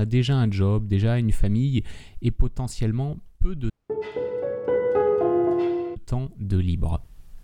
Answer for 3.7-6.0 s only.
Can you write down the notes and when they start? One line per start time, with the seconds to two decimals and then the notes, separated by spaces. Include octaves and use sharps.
3.90 A4
4.16 B4
4.42 C#5
4.68 B4
4.95 G#4
5.21 F4
5.47 F4